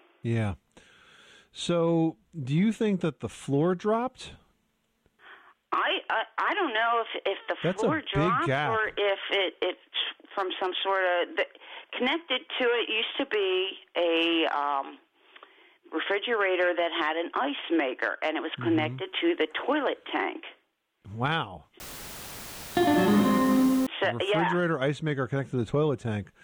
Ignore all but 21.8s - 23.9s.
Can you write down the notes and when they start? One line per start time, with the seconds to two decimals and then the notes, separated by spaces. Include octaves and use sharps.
22.77 F4
22.87 D4
22.98 F#3
23.08 G#3
23.18 C4